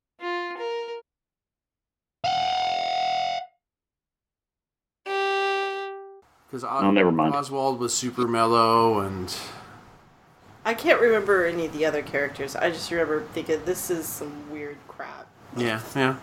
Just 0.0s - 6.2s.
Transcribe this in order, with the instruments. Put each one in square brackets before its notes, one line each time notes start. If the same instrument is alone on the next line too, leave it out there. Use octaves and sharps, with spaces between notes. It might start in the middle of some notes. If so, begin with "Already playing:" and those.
[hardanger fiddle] F4
A#4
[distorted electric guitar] F5 F#5
[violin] G4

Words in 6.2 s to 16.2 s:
Because Oh, never mind. Oswald was super mellow, and I can't remember any of the other characters. I just remember thinking this is some weird crap. yeah, yeah.